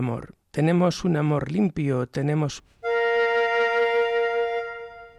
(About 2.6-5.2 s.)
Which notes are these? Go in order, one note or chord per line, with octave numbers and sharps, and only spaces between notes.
A#4 F5